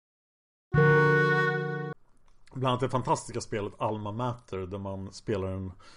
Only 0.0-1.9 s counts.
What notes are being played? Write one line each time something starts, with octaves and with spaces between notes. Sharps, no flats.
D3 F3 F#4 A#4